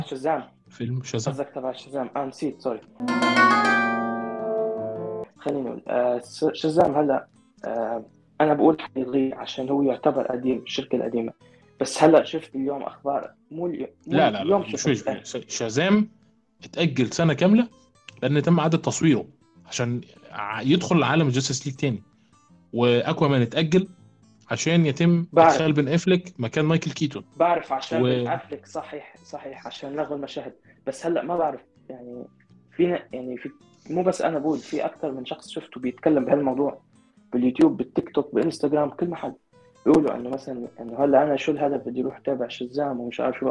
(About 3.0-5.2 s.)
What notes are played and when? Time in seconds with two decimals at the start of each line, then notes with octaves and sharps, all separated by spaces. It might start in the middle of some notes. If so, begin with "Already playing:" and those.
Already playing: A#2 B3
3.08 F#3 F4
3.22 F4
3.27 A#2
3.36 F#4
3.46 A#2 G#4
3.65 F#4 G4
3.83 A3
4.01 A3
4.21 A3
4.39 A3
4.58 A3
4.77 A2
4.95 F3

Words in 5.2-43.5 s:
خليني أقول آه شازام هلا آه أنا بقول حيتغير عشان هو يعتبر قديم الشركة القديمة. بس هلا شفت اليوم أخبار مو اليوم مو لا لا اليوم لا شفت مش شازام اتأجل سنة كاملة لأن تم إعادة تصويره عشان يدخل عالم الجاستس ليج تاني. وأكوامان اتأجل عشان يتم. إدخال بن أفلك مكان مايكل كيتون. بعرف عشان و- و... بتعفلك صحيح صحيح عشان لغوا المشاهد بس هلا ما بعرف يعني في يعني في مو بس أنا بقول في أكثر من شخص شفته بيتكلم بهالموضوع باليوتيوب بالتيك توك بالانستغرام كل محل. بيقولوا إنه مثلا إنه هلأ أنا شو الهدف بدي أروح تابع شزام ومش عارف شو